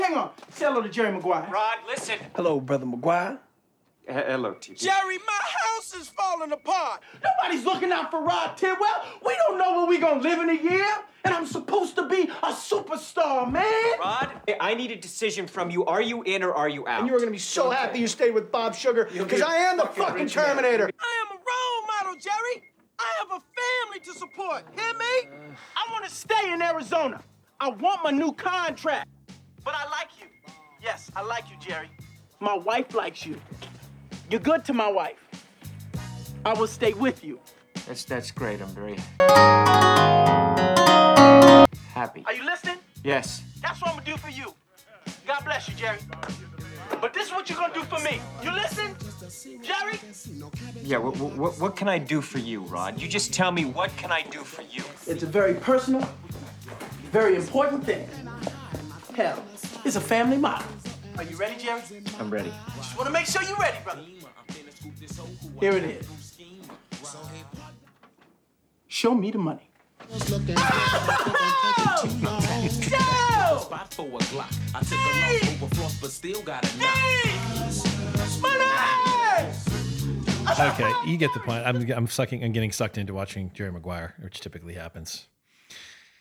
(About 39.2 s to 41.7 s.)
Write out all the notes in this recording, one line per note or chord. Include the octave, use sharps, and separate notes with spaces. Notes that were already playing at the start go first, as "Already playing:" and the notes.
Already playing: F#3 C#5
G#4
G#2 A#4
B3 F#4
G#4
F#4
D#3 F4
F2
F#3
F4
F#3 D#4
A#2 C#4
F4
B3 D#4